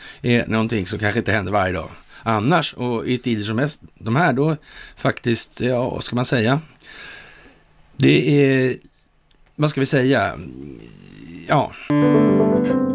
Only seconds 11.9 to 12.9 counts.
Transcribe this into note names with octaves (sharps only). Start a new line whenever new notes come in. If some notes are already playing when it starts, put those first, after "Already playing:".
Already playing: D3
B3
A3
G3
A3
B3
C4